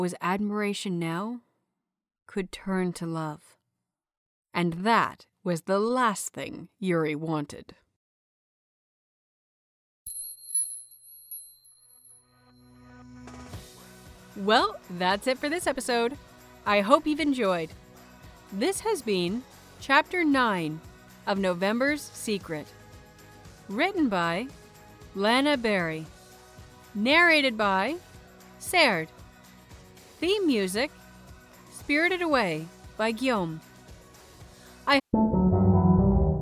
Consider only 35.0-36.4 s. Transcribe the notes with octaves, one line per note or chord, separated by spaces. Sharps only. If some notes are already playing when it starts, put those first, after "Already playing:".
A3
D2 F#3
G2 F#3
F#2 E3 F#3
B1 G3
D#2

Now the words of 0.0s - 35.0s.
was admiration now could turn to love. And that was the last thing Yuri wanted. Well, that's it for this episode. I hope you've enjoyed. This has been Chapter 9 of November's Secret. Written by Lana Berry. Narrated by Serd. Theme music Spirited Away by Guillaume. I